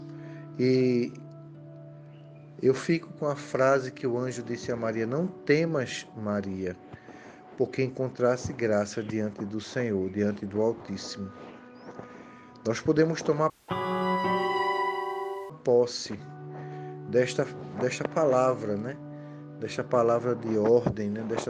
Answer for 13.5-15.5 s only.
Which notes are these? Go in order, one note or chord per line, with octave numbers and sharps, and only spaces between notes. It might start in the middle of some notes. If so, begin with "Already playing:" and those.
F#3 G#4 B5 D6
F#4 G4 D5